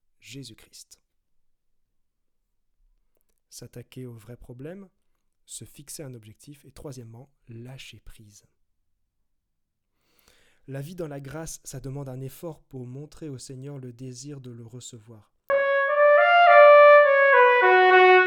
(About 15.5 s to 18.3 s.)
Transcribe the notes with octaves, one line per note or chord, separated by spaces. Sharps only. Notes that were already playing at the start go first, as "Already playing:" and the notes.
Already playing: C#5
D5
F5
D5
C#5
B4
F#4
F#4